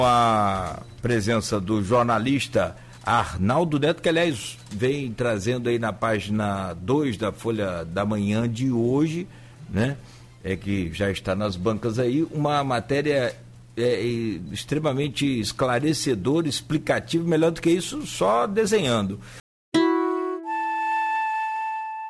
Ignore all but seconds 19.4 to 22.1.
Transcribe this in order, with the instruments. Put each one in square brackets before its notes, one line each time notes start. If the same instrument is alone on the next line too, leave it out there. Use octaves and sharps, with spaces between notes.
[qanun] E4 [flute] F#4
[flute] A5